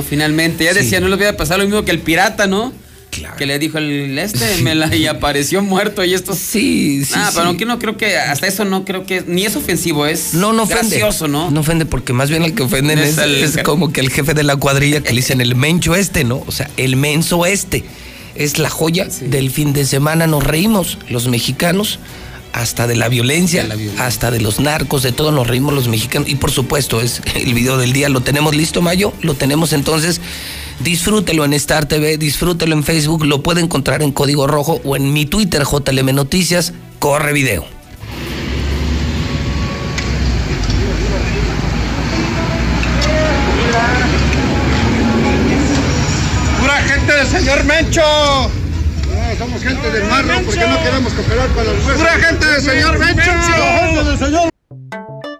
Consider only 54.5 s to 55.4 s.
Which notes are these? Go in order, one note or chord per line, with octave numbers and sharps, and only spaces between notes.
C3
G3 A3
C#3
D4 D5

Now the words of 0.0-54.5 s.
Finalmente, ya decía, no les voy a pasar lo mismo que el pirata, ¿no? Que le dijo el este me la, y apareció muerto y esto. Sí, sí. Ah, pero que no creo que hasta eso no creo que ni es ofensivo, es no, no gracioso, ¿no? No ofende porque más bien el que ofenden es, es, como que el jefe de la cuadrilla que le dicen el mencho este, ¿no? O sea, el menso este. Es la joya del fin de semana, nos reímos los mexicanos hasta de la, violencia, de la violencia, hasta de los narcos, de todo nos reímos los mexicanos. Y por supuesto, es el video del día, lo tenemos listo, Mayo, lo tenemos entonces Disfrútelo en Star TV, disfrútelo en Facebook, lo puede encontrar en Código Rojo o en mi Twitter JLM Noticias, corre video. ¡Pura gente del señor Mencho! No, somos gente del mar, ¿no? porque no queremos cooperar para los huesos. ¡Pura gente del señor Mencho! ¡Pura gente del señor